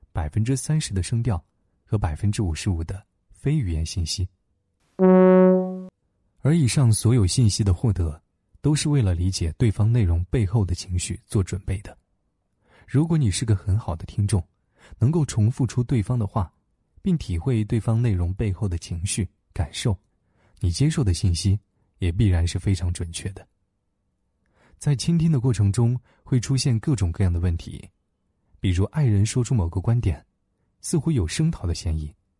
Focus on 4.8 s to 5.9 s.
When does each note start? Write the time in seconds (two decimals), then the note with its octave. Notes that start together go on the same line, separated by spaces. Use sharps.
5.01 F#3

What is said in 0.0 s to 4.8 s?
百分之三十的声调和百分之五十五的非语言信息。